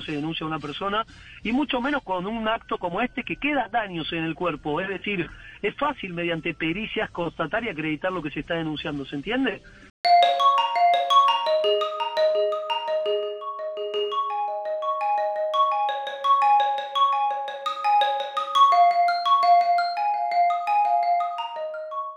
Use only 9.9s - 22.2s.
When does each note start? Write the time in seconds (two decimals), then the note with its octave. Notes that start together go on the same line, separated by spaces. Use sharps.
10.05 F5
10.23 C#5
10.40 C#6
10.58 A#5
10.76 F5
10.94 C#5
11.10 C#6
11.28 A#5
11.46 D#5
11.64 G#4
11.81 D#6
12.00 A#5
12.17 D#5
12.35 G#4
12.52 D#6
12.70 A#5
12.88 D#5
13.06 G#4
13.23 G#4
13.41 C#6
13.59 D#5
13.77 G#4
13.94 G#4
14.12 C#6
14.30 G#5
14.48 D#5
14.65 D#5
14.82 C#6
15.01 G#5
15.18 D#5
15.36 D#5
15.54 C#6
15.72 G#5
15.89 C#5
16.07 C#5
16.24 C#6
16.42 G#5
16.60 C#5
16.78 C#5
16.95 C#6
17.13 G#5
17.31 C#5
17.48 C#5
17.66 D#6
17.84 G#5
18.01 C#5
18.20 C#5
18.37 D#6
18.55 C#6
18.72 F5
18.91 F5
19.08 F6
19.26 C#6
19.43 F5
19.61 F5
19.78 F6
19.97 G#5
20.14 F5
20.32 F5
20.50 D#6
20.67 G#5
20.85 F5
21.03 F5
21.20 D#6
21.38 A#5
21.56 D#5
21.74 F6
21.91 C#6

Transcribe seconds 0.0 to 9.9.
se denuncia a una persona, y mucho menos con un acto como este que queda daños en el cuerpo. Es decir, es fácil mediante pericias constatar y acreditar lo que se está denunciando, ¿se entiende?